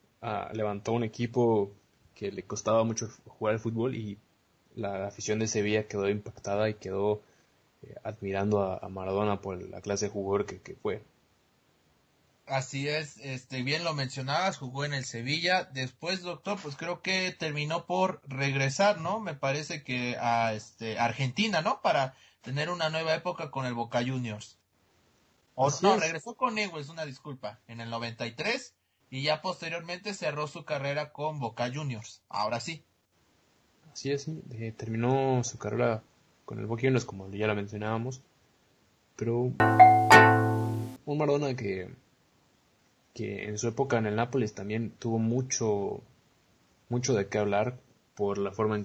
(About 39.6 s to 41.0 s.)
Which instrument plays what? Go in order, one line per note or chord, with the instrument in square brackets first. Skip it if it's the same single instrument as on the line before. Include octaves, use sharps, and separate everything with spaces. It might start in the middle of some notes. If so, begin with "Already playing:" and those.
Already playing: [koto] A2 A3 C4 F#4 A4
[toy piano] F#5
[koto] A2 A3 C4 F#4 A4 [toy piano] A5